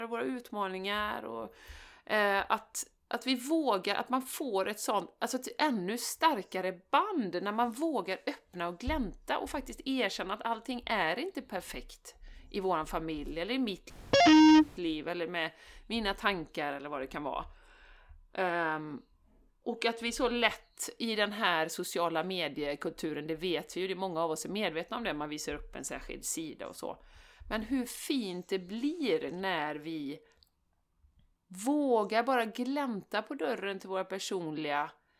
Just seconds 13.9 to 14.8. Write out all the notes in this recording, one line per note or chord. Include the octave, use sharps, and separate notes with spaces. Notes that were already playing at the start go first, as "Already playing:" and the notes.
C#5
F5
D#4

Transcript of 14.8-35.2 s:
liv eller med mina tankar eller vad det kan vara. Um, och att vi så lätt i den här sociala mediekulturen, det vet vi ju, det är många av oss är medvetna om det, man visar upp en särskild sida och så. Men hur fint det blir när vi vågar bara glänta på dörren till våra personliga,